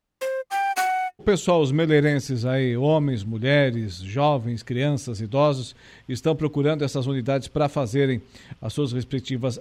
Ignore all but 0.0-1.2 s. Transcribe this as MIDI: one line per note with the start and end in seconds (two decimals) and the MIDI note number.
0.21 0.41 72
0.51 0.72 79
0.77 1.07 78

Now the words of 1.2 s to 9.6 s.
pessoal, os meleirenses aí, homens, mulheres, jovens, crianças, idosos, estão procurando essas unidades para fazerem as suas respectivas